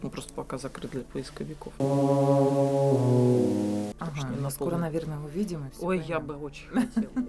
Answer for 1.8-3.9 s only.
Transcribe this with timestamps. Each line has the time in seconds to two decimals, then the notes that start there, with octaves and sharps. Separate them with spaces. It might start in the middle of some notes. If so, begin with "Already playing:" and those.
Already playing: C#3
2.46 C#3
2.91 B2
3.35 G#2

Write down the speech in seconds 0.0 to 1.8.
Ну, просто пока закрыт для поисковиков.